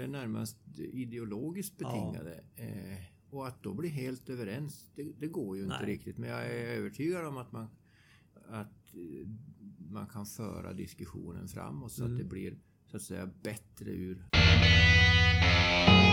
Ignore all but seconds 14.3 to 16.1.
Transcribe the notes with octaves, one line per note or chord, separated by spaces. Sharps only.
G1 E2 A#3 D4
B3
F2
F#2 A2 F#3 G#4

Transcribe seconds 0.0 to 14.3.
är närmast ideologiskt betingade. Eh, och att då bli helt överens, det, det går ju inte Nej. riktigt. Men jag är övertygad om att man, att eh, man kan föra diskussionen framåt så att det blir så att säga bättre ur